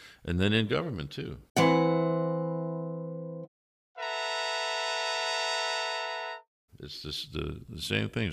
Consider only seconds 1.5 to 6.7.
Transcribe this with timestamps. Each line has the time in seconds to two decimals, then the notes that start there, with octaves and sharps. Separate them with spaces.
1.56 E3 C4 F#5
3.97 A4 B4 E5 F#5 A#5